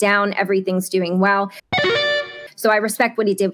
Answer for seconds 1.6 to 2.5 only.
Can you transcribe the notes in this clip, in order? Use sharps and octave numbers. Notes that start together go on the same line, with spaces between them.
F#5
D5
F#4
A#4
D5